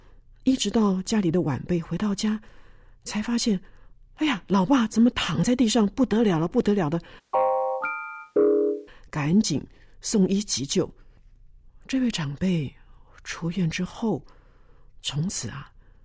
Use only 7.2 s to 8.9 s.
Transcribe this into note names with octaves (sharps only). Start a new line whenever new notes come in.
C5 D#5 G5 A#5 C6 C#6
A5 D#6 F6 D7
D4 E4 G#4 A#4 B4 D5